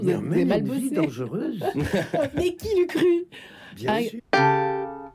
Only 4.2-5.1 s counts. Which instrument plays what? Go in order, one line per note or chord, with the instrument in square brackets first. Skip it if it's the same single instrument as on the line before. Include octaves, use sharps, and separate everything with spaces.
[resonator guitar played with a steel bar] C#3 A4 F5 [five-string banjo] G4